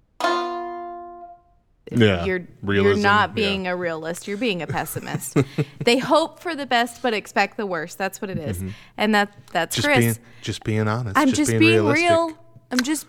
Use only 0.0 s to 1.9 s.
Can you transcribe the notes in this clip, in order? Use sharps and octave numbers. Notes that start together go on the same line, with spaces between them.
B3 F4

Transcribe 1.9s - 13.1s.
Yeah, you're you're realism, not yeah. being a realist. You're being a pessimist. they hope for the best but expect the worst. That's what it is. and that that's Mm-hmm. Just Chris. being, just being honest. I'm just, being, realistic. real. I'm just